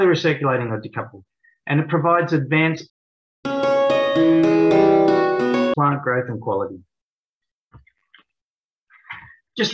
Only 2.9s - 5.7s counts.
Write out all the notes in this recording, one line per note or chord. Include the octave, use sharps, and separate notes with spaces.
C#4
C#5
D#5
E3
G#3
G3
F#4
B3
C#5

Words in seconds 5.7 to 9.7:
plant growth and quality. Just